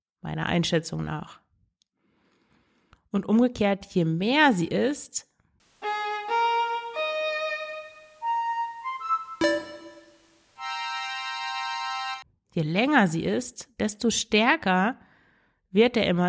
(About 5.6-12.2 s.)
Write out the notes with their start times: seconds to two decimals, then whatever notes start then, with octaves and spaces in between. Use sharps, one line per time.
5.83 G#4
6.29 A#4
6.95 D#5
8.23 A#5
8.83 C6
9.01 E6
9.41 E4 D5
10.58 G5 A#5 C6 E6